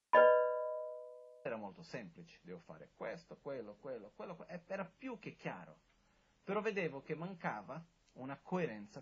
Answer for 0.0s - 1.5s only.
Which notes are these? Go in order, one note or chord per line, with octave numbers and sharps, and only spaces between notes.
B4 D5 D#5 B5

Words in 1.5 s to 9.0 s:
era molto semplice, devo fare questo, quello, quello, quello, era più che chiaro, però vedevo che mancava una coerenza